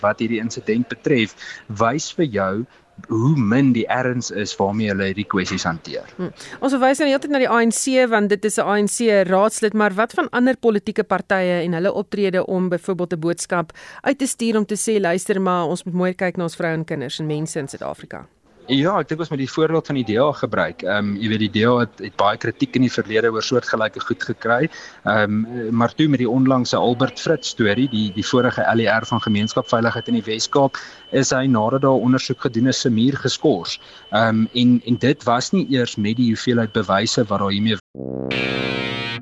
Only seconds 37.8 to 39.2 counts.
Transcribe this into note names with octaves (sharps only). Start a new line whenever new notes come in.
C2
A#2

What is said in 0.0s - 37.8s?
wat hierdie insident betref, wys vir jou hoe min die erns is waarmee hulle hierdie kwessies hanteer. Hm. Ons verwys nou heeltyd na die ANC want dit is 'n ANC raadslid, maar wat van ander politieke partye en hulle optrede om byvoorbeeld 'n boodskap uit te stuur om te sê luister maar ons moet mooi kyk na ons vroue en kinders en mense in Suid-Afrika. Ja, ek dink ons moet die voorbeeld van die DA gebruik. Ehm um, jy weet die DA het, het baie kritiek in die verlede oor soortgelyke goed gekry. Ehm um, maar toe met die onlangse Albert Fritz storie, die die vorige LER van gemeenskapsveiligheid in die Wes-Kaap, is hy nadat daar ondersoek gedoen is se muur geskort. Ehm um, en en dit was nie eers met die hoeveelheid bewyse wat daar hiermee